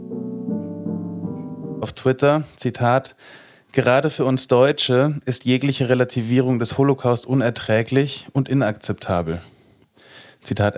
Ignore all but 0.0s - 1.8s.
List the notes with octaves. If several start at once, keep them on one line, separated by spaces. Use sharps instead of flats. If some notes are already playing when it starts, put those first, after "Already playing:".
Already playing: B2 F#3 A3
B2 F#3 A3
G#2 F3 A3 D4
G#2 F3 A3 D4
E2 C3 D#3 G3
C3 D#3 G3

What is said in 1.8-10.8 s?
auf Twitter, Zitat, Gerade für uns Deutsche ist jegliche Relativierung des Holocaust unerträglich und inakzeptabel. Zitat